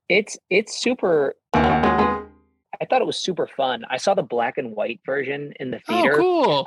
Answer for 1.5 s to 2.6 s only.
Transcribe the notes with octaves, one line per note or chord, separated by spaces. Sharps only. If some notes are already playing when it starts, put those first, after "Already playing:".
D#2 E3
F#3
D#2
F#3 G#3
G#3 B3